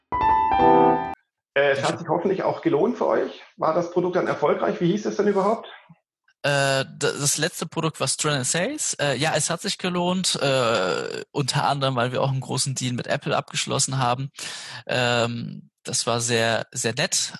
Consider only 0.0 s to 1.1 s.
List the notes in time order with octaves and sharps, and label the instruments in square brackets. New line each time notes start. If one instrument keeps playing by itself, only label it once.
[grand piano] B5
A5
B5
G5
[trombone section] C3 E3 B3 E4 G4 [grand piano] A5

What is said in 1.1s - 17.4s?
Äh, es hat sich hoffentlich auch gelohnt für euch. War das Produkt dann erfolgreich? Wie hieß es denn überhaupt? Äh, das letzte Produkt war Stren Sales. Äh, ja, es hat sich gelohnt, unter anderem, weil wir auch einen großen Deal mit Apple abgeschlossen haben. Ähm, das war sehr, sehr nett.